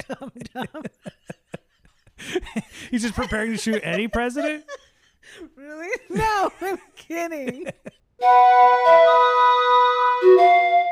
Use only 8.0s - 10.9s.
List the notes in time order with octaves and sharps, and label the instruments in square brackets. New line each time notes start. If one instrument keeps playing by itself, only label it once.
[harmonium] B4 [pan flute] F#5
[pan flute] E5
D#6
F#4
F5